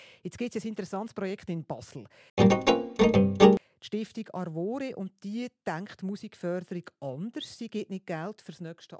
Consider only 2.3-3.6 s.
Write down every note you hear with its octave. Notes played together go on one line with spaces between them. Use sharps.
F#2 A#2 G3 A#3
C4 D#4 F#4
A#3 C4 C#4 F4 B4 E5
A3 A#3 D#4
G2 C3
G3 A3 D4 G4 G#4 A#4